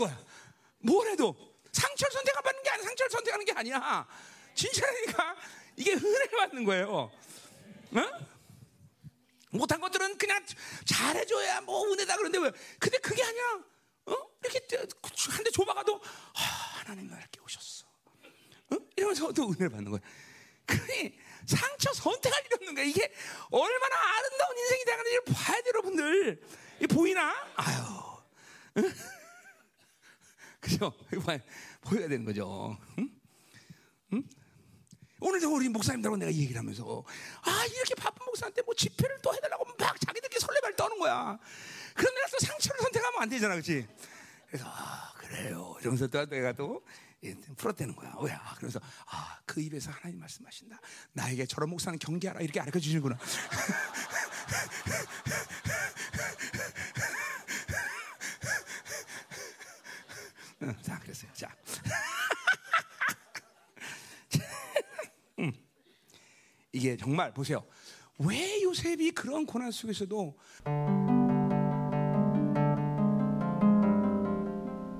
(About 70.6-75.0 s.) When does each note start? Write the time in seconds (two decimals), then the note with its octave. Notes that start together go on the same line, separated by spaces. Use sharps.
70.66 D3
70.87 G3
71.08 B3
71.29 D3
71.50 D3
71.71 G3
71.92 D3
72.13 G#3
72.35 D4
72.55 D3
72.77 D3
72.98 G#3
73.19 C4
73.41 F3
73.61 G#3
73.82 G2
74.03 C4
74.25 F3
74.46 F3
74.67 C4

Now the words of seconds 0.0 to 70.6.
거야 뭘 해도 상처를 선택을 받는 게 못한 상처를 선택하는 게 아니야. 진짜니까 이게 은혜 받는 거예요. 어? 못한 것들은 그냥 잘해줘야 뭐 은혜다 그런데 왜? 근데 그게 아니야. 어? 이렇게 한대 좁아가도 아, 하나님 나를 깨우셨어. 어? 이러면서 또 은혜를 받는 거야. 그러니 상처 선택할 일이 없는 거야. 이게 얼마나 아름다운 인생이 되는지를 봐야 돼, 여러분들. 이 보이나? 아유. 응? 그죠? 보여야 되는 거죠. 응? 응? 오늘도 우리 목사님들하고 내가 얘기를 하면서 아 이렇게 바쁜 목사한테 뭐 집회를 또 해달라고 막 자기들끼리 설레발 떠는 거야. 내가 또 상처를 선택하면 안 되잖아, 그렇지? 그래서 아, 그래요. 이러면서 또 내가 또 풀어대는 거야. 왜? 아, 그래서 아, 그 입에서 하나님 말씀하신다. 나에게 저런 목사는 경계하라 이렇게 가르쳐 주시는구나. 자, 그랬어요. 자. 음. 이게 정말 보세요. 왜 요셉이 그런 고난 속에서도